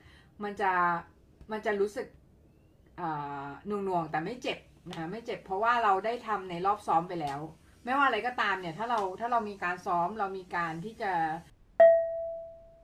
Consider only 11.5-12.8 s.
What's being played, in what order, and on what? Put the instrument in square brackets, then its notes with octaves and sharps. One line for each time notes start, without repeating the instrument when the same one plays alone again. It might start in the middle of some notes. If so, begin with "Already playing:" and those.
[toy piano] E5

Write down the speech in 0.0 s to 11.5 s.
มันจะมันจะรู้สึกหน่วงหน่วงๆแต่ไม่เจ็บนะคะไม่เจ็บเพราะว่าเราได้ทำในรอบซ้อมไปแล้วไม่ว่าอะไรก็ตามเนี่ย ถ้าเราถ้าเรามีการซ้อมเรามีการที่จะ